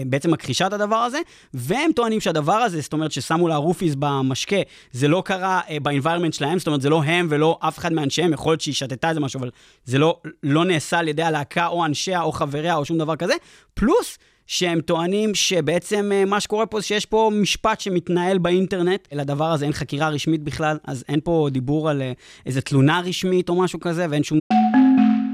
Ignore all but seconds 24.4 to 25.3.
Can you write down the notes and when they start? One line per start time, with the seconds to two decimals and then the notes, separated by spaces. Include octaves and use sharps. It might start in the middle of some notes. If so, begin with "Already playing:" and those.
24.50 A3 F#5
24.74 C4
24.97 A3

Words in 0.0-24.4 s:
בעצם מכחישה את הדבר הזה, והם טוענים שהדבר הזה, זאת אומרת ששמו לה רופיס במשקה, זה לא קרה אה, ב-environment שלהם, זאת אומרת, זה לא הם ולא אף אחד מאנשיהם, יכול להיות שהיא שתתה איזה משהו, אבל זה לא, לא נעשה על ידי הלהקה או אנשיה או חבריה או שום דבר כזה. פלוס, שהם טוענים שבעצם אה, מה שקורה פה זה שיש פה משפט שמתנהל באינטרנט, לדבר הזה אין חקירה רשמית בכלל, אז אין פה דיבור על אה, איזה תלונה רשמית או משהו כזה, ואין שום